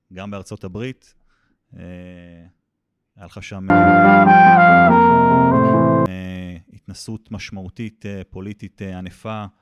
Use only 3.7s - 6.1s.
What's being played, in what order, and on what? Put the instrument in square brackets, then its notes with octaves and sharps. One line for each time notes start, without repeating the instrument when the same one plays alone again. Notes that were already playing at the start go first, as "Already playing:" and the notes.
Already playing: [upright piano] G2 F3 [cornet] F5
[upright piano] G2
G3
[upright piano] F3 [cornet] G5
[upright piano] F3
[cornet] F5
[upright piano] F2
[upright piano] A#3 [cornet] A#4
[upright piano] C3
C3
[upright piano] A2 [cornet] C5
[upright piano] E3